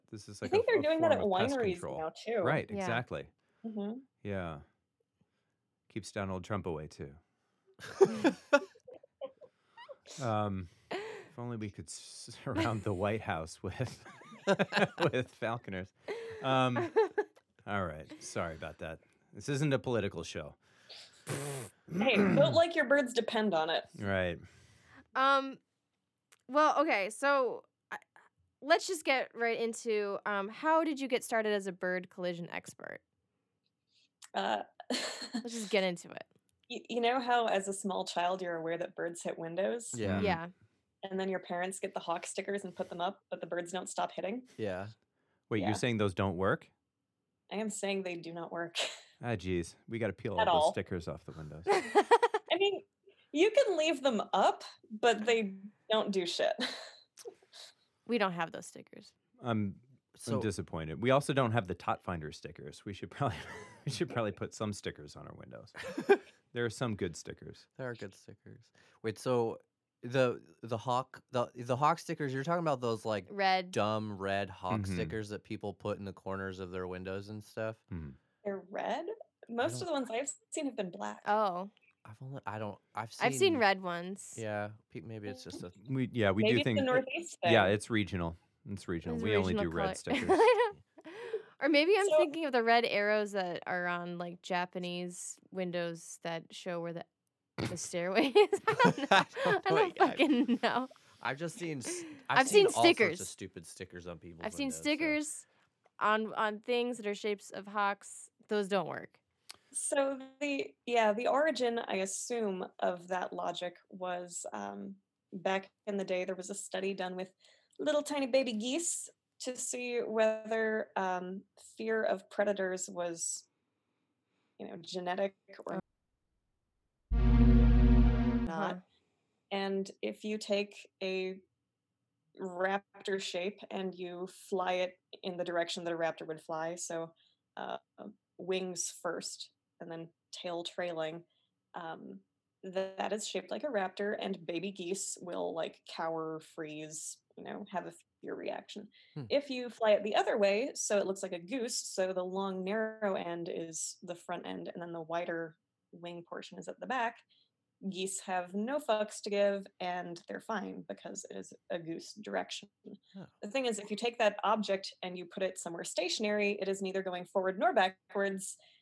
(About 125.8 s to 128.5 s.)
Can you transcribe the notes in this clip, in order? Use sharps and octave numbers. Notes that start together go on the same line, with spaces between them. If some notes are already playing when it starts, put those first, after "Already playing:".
G#1 B2 A#3